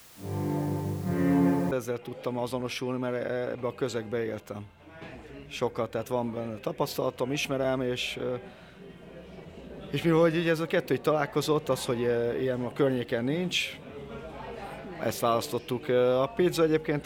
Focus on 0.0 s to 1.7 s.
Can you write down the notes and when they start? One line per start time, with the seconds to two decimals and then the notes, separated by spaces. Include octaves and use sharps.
0.20 G2 D3 F3
1.02 F2 C#3 F3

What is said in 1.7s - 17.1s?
ezzel tudtam azonosulni, mert ebbe a közegbe éltem. Sokat, tehát van benne tapasztalatom, ismerem, és és mivel hogy ez a kettő így találkozott, az, hogy ilyen a környéken nincs, ezt választottuk. A pizza egyébként